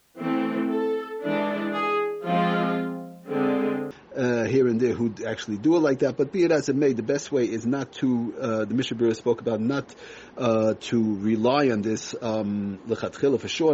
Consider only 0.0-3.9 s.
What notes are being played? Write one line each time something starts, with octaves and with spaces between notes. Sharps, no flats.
E3 A3 C4
A4
E3 G#3 D4
G#4
F3 G#3 C4 F4
D3 G#3 C4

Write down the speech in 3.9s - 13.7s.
uh, here and there who actually do it like that. But be it as it may, the best way is not to. Uh, the Mishnah spoke about not uh, to rely on this um, for sure.